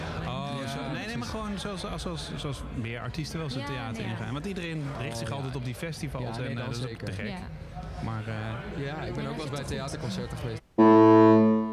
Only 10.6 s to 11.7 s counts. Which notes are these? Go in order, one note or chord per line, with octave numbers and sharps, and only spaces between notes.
A2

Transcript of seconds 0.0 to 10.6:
Oh, Ja, zo. Nee, nee, maar gewoon zoals, zoals, zoals meer artiesten wel zo'n Ja, theater nee, ingaan. Want iedereen richt zich ja. altijd op die festivals. Nee, en eh, dat dat is te gek. Ja. Maar eh, Ja, ik ben ook wel eens bij theaterconcerten geweest.